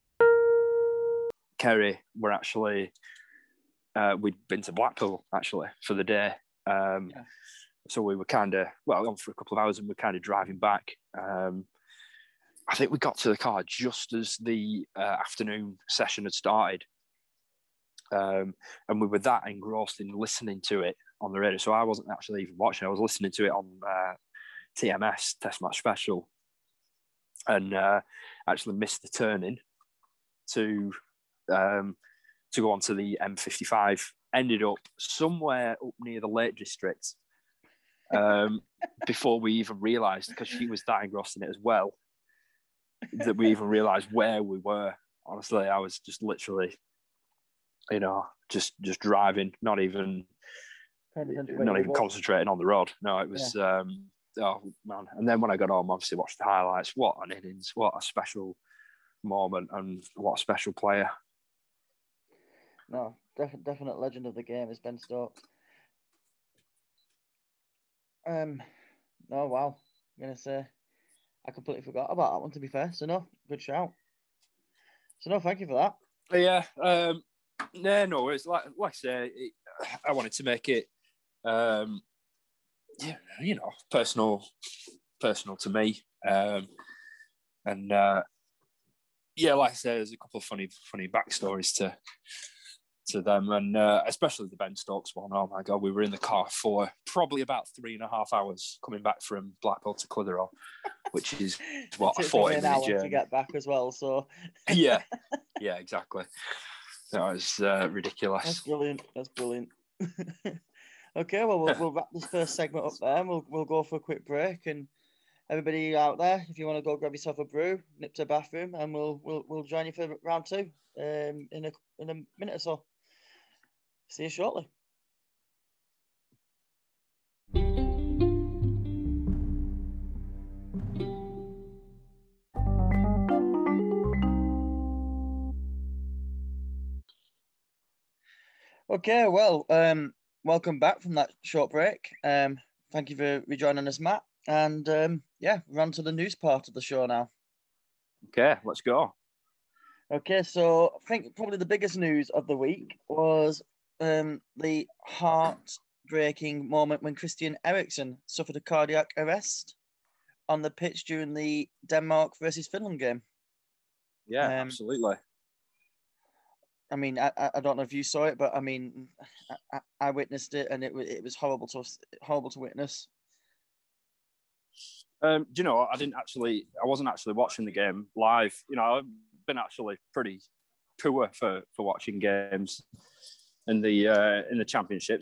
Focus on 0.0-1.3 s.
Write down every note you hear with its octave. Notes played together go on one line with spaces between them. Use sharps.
A#4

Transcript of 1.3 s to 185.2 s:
Kerry were actually uh, we'd been to Blackpool actually for the day. Um, Yeah. so we were kind of well on for a couple of hours and we're kind of driving back. Um, I think we got to the car just as the uh, afternoon session had started. Um, and we were that engrossed in listening to it on the radio. So I wasn't actually even watching. I was listening to it on uh, TMS Test Match Special, and uh, actually missed the turning to um, to go on to the M55. Ended up somewhere up near the Lake District um, before we even realised because she was that engrossed in it as well that we even realised where we were. Honestly, I was just literally, you know, just just driving, not even not even concentrating on the road. No, it was yeah. um, oh man. And then when I got home, obviously watched the highlights. What an innings! What a special moment, and what a special player. No, def- definite legend of the game is Ben Stokes. Um, oh wow, I'm gonna say I completely forgot about that one. To be fair, so no, good shout. So no, thank you for that. Yeah, um, no, no, it's like like I say, it, I wanted to make it, um, yeah, you know, personal, personal to me, um, and uh, yeah, like I said, there's a couple of funny, funny backstories to to them, and uh, especially the Ben Stokes one. Oh my god, we were in the car for probably about three and a half hours coming back from Blackpool to Clitheroe, which is what a forty minute journey to get back as well. So yeah, yeah, exactly. That was uh, ridiculous. That's brilliant. That's brilliant. Okay, well, we'll we'll wrap this first segment up there. And we'll we'll go for a quick break and. Everybody out there, if you want to go grab yourself a brew, nip to the bathroom, and we'll we'll we'll join you for round two um, in a in a minute or so. See you shortly. Okay, well, um, welcome back from that short break. Um, thank you for rejoining us, Matt. And um, yeah, we're on to the news part of the show now. Okay, let's go. Okay, so I think probably the biggest news of the week was um, the heartbreaking moment when Christian Eriksen suffered a cardiac arrest on the pitch during the Denmark versus Finland game. Yeah, um, absolutely. I mean, I, I don't know if you saw it, but I mean, I, I witnessed it, and it was it was horrible to horrible to witness. Um, do you know? I didn't actually. I wasn't actually watching the game live. You know, I've been actually pretty poor for for watching games in the uh, in the championship.